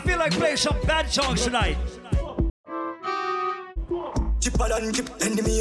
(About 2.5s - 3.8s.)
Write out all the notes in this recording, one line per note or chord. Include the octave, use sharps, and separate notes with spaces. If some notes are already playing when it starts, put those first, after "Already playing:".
E4 A4 C5 D5
F#4 G4 D#6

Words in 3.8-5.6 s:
Chipper than chip, enemy